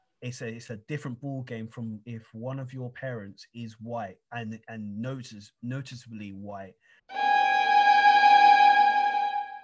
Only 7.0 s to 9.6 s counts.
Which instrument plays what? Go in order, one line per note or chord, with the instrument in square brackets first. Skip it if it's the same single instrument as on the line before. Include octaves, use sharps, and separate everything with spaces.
[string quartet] G5 G#5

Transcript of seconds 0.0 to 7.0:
it's a it's a different ball game from if one of your parents is white and and notice noticeably white,